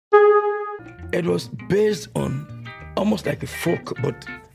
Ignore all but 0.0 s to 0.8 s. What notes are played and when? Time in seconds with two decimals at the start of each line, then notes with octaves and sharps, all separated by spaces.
0.13 G#4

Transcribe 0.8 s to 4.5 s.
It was based on almost like a folk, but